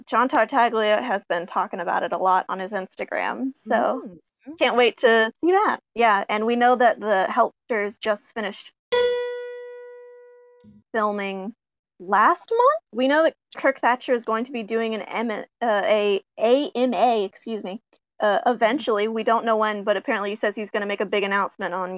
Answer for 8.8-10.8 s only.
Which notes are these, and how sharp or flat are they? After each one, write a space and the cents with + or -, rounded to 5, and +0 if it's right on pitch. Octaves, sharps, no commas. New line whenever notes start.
B4 -20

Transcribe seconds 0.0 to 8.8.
John Tartaglia has been talking about it a lot on his Instagram. So Ooh. can't wait to see that. Yeah, and we know that the Helpsters just finished